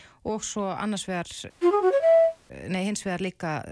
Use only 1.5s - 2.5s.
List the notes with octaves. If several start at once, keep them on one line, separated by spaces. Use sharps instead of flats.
F4
G#4
F#4
C#5
E5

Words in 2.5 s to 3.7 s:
nei hins vegar líka